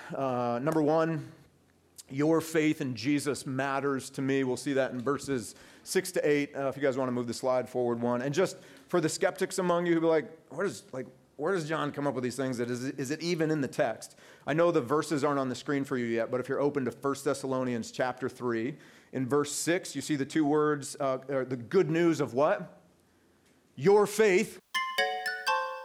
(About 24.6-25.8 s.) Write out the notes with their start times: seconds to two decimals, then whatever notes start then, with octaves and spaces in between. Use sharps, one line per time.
24.75 C6 A6 C7 F#7
24.98 A4 C#5 F#5 G#6 A#6 F#7
25.26 F#6 A6
25.47 C5 A5 C6 C#6 G6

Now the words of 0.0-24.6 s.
Uh, number one, your faith in Jesus matters to me. We'll see that in verses six to eight. Uh, if you guys want to move the slide forward one, and just for the skeptics among you who be like, where does like where does Jon come up with these things? That is, is it even in the text? I know the verses aren't on the screen for you yet, but if you're open to 1 Thessalonians chapter 3, in verse 6, you see the two words, uh, the good news of what? Your faith.